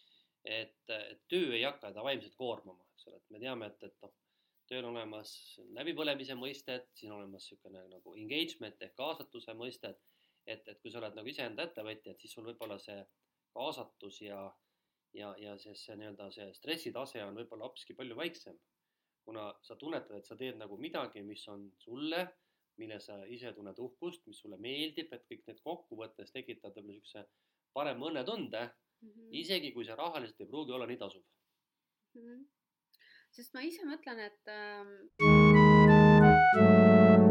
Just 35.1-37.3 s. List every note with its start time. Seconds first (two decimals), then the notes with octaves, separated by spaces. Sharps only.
35.20 D#2 D#3 G#3 C#6
35.54 B5
35.88 A5
36.21 F#5
36.54 G#2 F#3 A3 E5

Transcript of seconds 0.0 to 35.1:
et, et töö ei hakka teda vaimselt koormama, eks ole, et me teame, et, et noh, tööl on olemas läbipõlemise mõisted, siin on olemas niisugune nagu engagement ehk kaasatuse mõisted. et, et kui sa oled nagu iseenda ettevõtja, et siis sul võib-olla see kaasatus ja, ja, ja see, see nii-öelda see stressitase on võib-olla hoopiski palju väiksem kuna sa tunnetad, et sa teed nagu midagi, mis on sulle mille sa ise tunned uhkust, mis sulle meeldib, et kõik need kokkuvõttes tekitavad võib-olla niisuguse parema õnnetunde mm, -hmm. isegi kui see rahaliselt ei pruugi olla nii tasuv mm. -hmm sest ma ise mõtlen, et äh,